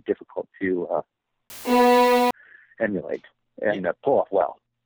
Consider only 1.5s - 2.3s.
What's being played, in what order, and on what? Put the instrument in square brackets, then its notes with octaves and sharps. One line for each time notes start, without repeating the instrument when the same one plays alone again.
[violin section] B3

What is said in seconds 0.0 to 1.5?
difficult to uh,